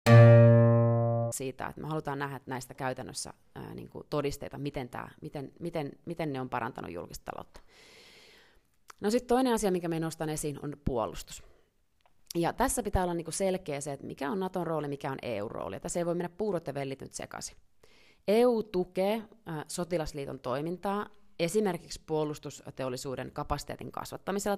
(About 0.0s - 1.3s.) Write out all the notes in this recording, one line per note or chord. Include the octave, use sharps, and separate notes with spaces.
A#2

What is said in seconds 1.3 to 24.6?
siitä, että me halutaan nähdä näistä käytännössä niin kuin todisteita, miten, tämä, miten, miten, miten ne on parantanut julkista taloutta. No sitten toinen asia, mikä me nostan esiin, on puolustus. Ja tässä pitää olla niinku selkeä se, että mikä on Naton rooli, mikä on EU-rooli. Tässä ei voi mennä puurot ja vellit nyt sekaisin. EU tukee äh, sotilasliiton toimintaa esimerkiksi puolustusteollisuuden kapasiteetin kasvattamisella